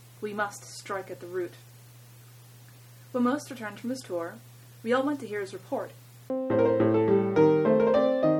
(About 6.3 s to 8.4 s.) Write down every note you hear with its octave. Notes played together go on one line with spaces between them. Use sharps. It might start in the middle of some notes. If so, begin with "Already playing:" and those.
Already playing: C4
A2 C5
A#4
C5
A2
A4
G3
D#3 A#4
A3 C5
A#4
C5
C4 D5
D#3 D#5